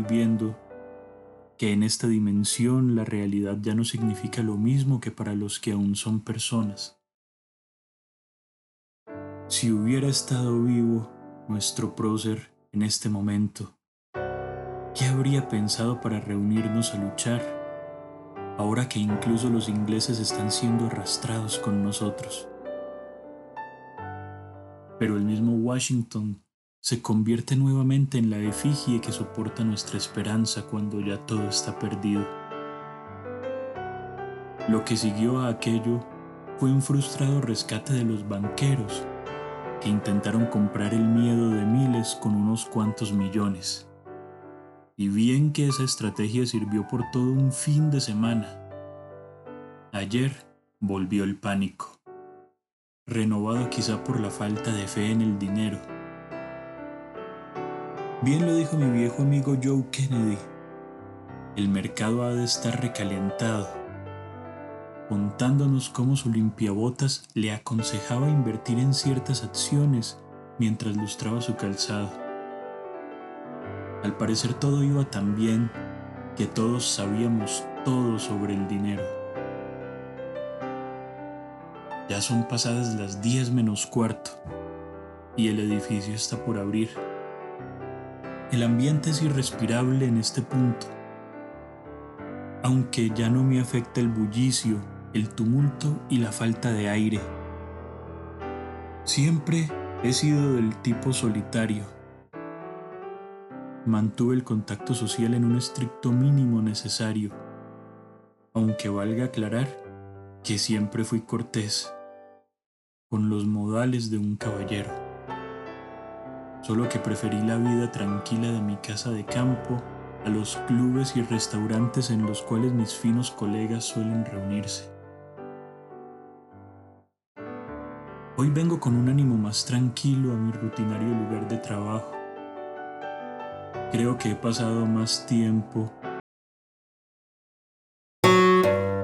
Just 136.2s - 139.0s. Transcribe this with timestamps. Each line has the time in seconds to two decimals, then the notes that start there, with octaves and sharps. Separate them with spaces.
138.24 F#3
138.63 G2